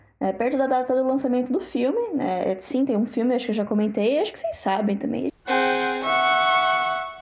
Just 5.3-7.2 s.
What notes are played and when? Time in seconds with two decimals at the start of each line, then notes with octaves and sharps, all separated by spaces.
5.47 C4 G#4 F#5 G5
6.04 E5 F#5 C#6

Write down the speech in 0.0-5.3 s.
Né, perto da data do lançamento do filme, né? Sim, tem um filme, acho que eu já comentei, acho que vocês sabem também, a